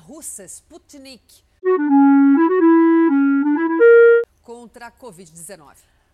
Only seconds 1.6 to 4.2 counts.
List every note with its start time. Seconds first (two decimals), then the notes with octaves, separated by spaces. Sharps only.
1.65 F#4
1.78 D4
1.89 C#4
2.36 E4
2.48 F#4
2.60 E4
3.08 C#4
3.44 D4
3.56 E4
3.68 E4
3.79 A#4